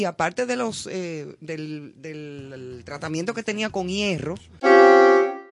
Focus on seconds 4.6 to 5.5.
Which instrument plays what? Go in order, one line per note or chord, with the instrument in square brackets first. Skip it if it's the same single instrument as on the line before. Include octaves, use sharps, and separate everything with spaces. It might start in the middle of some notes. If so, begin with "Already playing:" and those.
[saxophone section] C4 C#4 F4 G4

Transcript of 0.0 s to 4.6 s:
aparte de los eh, del, del tratamiento que tenía con hierro